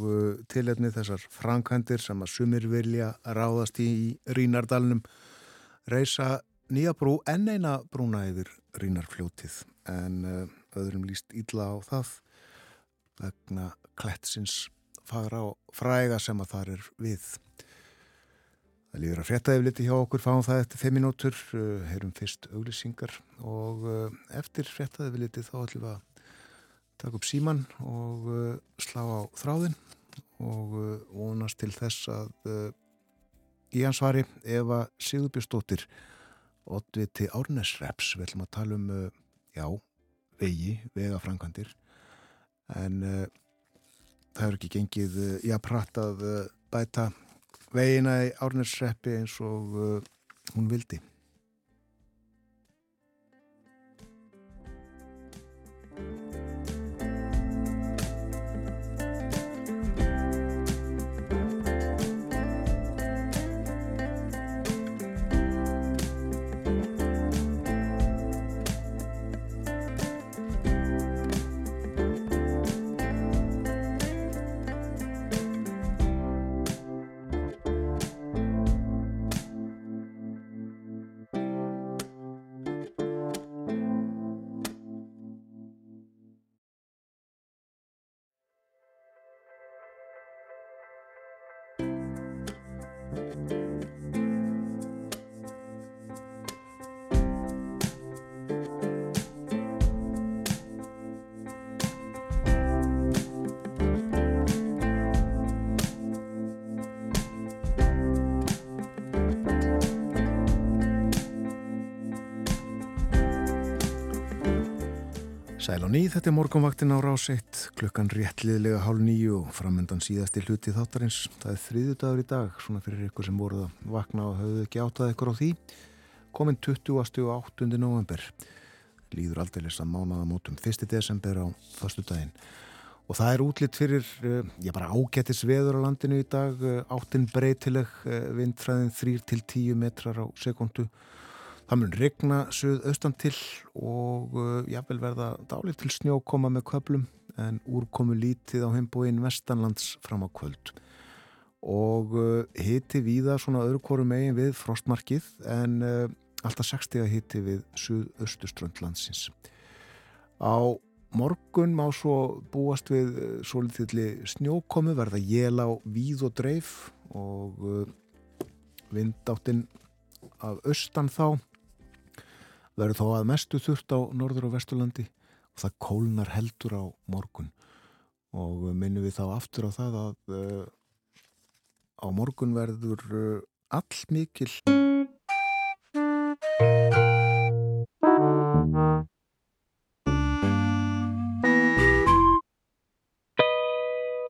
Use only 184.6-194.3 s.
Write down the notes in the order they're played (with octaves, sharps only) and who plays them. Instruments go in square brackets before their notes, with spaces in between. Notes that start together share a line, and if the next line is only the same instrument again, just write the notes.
[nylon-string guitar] C#4
[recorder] G5
D4
D#5
[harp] A#2 D#7
[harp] A#2 F6 F#6 [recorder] G5
[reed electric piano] D#4 F#4 [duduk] E4
[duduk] D3
[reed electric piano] D#2
[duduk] D#3
[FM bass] C#2 [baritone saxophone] D4
[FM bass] G2 [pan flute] A#3
[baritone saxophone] E3 [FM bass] B3 [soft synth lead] A#6
[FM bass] B1 [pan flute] G4
[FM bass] F1 [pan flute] E4 [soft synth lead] C6
[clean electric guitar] B4 D#5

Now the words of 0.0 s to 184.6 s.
uh, tilefni þessar frankandir sem að sumir vilja ráðast í, Rínardalunum reysa nýja brú en eina brúna yfir Rínarfljótið en uh, öðrum líst ílla á það vegna klettsins fagra og fræga sem að það er við. Það líður að frétta yfir liti hjá okkur, fáum það eftir 5 minútur, uh, heyrum fyrst auglisingar og uh, eftir frétta yfir liti þá ætlum við að taka upp síman og uh, slá á þráðin og vonast til þess að í hans svari Eva Sigurbjörnsdóttir Oddviti Árnesreps við ætlum að tala um, já, vegi, vegafrankandir en það er ekki gengið í að prata að bæta vegina í Árnarsreppi eins og uh, hún vildi. Ný, þetta er morgunvaktin á rás 1, klukkan réttliðlega hálf nýju og framöndan síðasti hluti þáttarins. Það er þriðu dagur í dag, svona fyrir ykkur sem voruð að vakna og hafðu ekki áttað ykkur á því. Komin 20. og 8. november, líður aldrei lesa mánaðamótum 1. desember á förstu daginn. Og það er útlitt fyrir, ég bara ágættis veður á landinu í dag, áttin breytileg, vindfræðin 3-10 metrar á sekundu. Það mun regna söð austan til og uh, jáfnvel verða dálíkt til snjó koma með köplum en úrkomu lítið á heimbúin vestanlands fram á kvöld. Og uh, hiti víða svona öðru kóru megin við frostmarkið en uh, alltaf 60 hiti við söð-östuströndlandsins. Á morgun má svo búast við uh, svo litilli snjókomu verða jél á víð og dreif og uh, vindáttinn af austan þá verður þó að mestu þurft á norður og vesturlandi og það kólnar heldur á morgun og minnum við þá aftur á það að uh, á morgun verður uh, all mikil